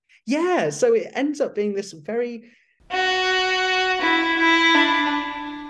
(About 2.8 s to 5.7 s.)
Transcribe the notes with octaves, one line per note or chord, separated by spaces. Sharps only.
F#4
E4
E4
D4